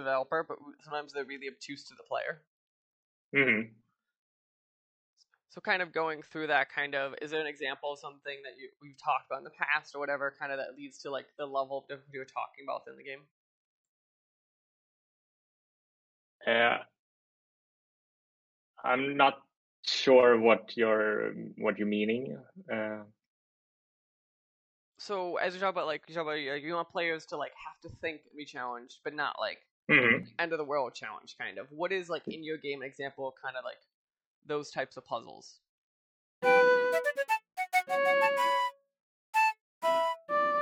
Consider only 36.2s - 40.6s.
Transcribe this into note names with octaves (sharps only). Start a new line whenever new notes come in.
B4 G5
E5
D5
C#5
A5
F#5
F#5
C#5 F#5
F#5
A5
B5
A5
E5 B5
D5